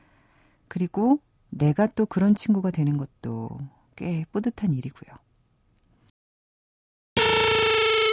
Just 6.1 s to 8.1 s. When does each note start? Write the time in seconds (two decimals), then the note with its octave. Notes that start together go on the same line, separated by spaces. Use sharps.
7.18 A4 A#4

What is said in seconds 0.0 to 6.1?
그리고 내가 또 그런 친구가 되는 것도 꽤 뿌듯한 일이고요.